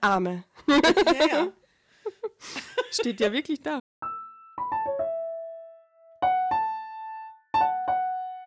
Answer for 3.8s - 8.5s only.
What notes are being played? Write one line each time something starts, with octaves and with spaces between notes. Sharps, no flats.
E6
B5
A5
C#5
E5
F#5
A5
A5
F#5
F#5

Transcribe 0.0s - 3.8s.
Arme. Steht ja wirklich da.